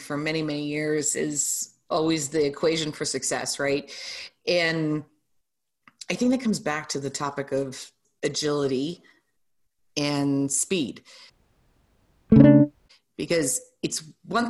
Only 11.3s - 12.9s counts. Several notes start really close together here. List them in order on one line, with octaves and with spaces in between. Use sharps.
A3 C#3 C#4 D4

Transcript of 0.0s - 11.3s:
for many, many years, is always the equation for success, right? And I think that comes back to the topic of agility and speed